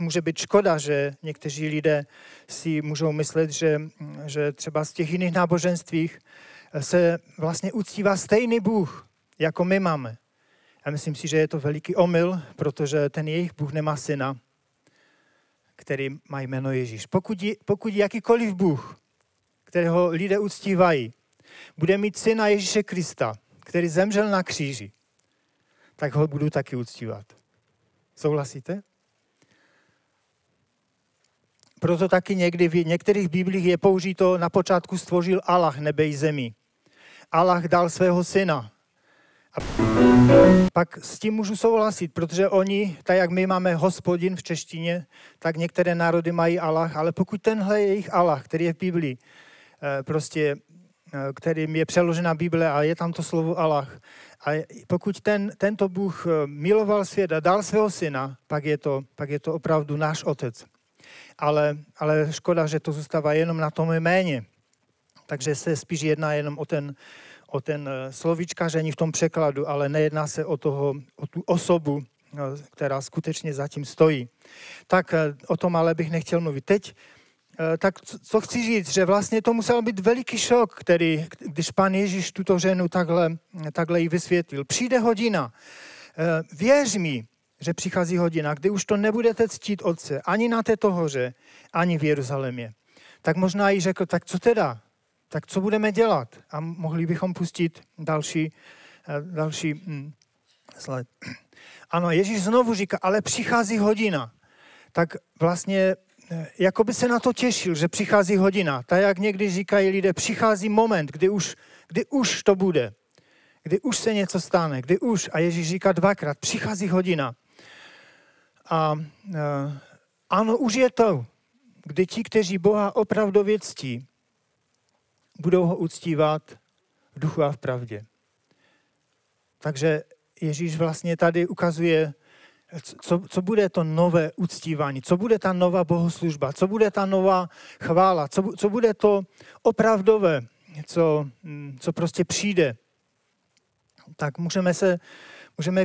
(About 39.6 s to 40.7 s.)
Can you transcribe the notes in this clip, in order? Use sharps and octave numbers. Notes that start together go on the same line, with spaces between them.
A2
G3 B3 F#4
B2
G3 C#4 E4 B4
F#3